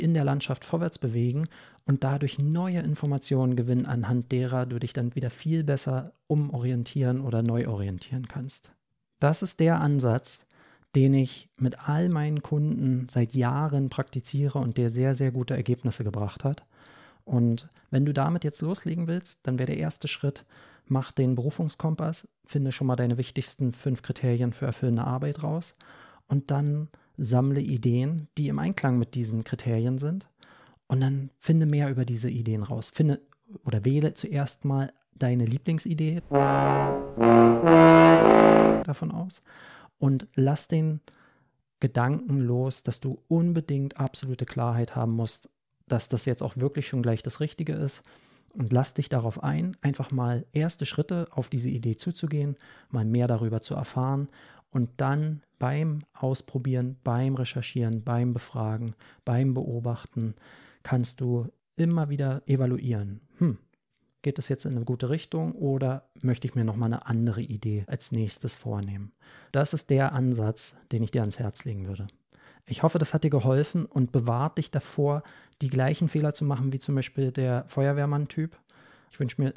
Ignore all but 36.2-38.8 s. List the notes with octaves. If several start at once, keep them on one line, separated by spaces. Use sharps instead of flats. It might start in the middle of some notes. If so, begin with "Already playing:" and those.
C#3
A#2
E3
A1